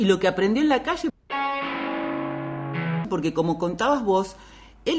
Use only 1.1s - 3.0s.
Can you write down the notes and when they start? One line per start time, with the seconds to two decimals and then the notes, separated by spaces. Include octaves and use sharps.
1.32 C#5 G#5
1.63 C#3 E4
2.75 E2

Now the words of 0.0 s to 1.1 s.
y lo que aprendió en la calle,